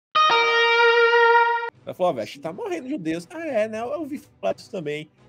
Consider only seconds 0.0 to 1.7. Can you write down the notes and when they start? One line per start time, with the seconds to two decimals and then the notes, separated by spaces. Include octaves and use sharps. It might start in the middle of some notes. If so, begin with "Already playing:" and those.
0.16 D#5
0.31 A#4